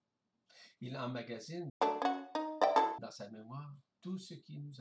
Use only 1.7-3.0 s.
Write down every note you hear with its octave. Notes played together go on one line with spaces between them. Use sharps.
F#3 A3 D4
C#4 F#4
D#4
D5 E5 G5
F#3 E4 A4